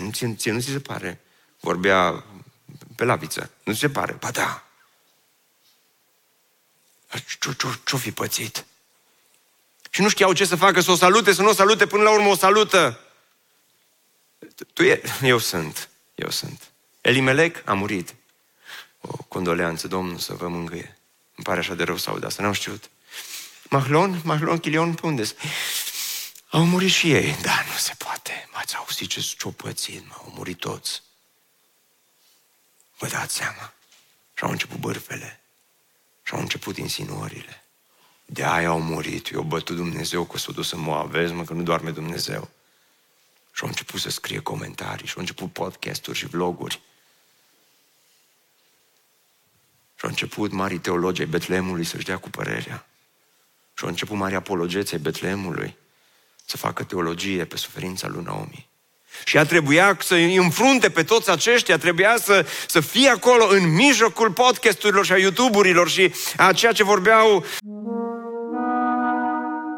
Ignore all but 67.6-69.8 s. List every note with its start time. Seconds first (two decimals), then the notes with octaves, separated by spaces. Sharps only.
67.62 G#3
67.83 A#3
68.48 B3 D#4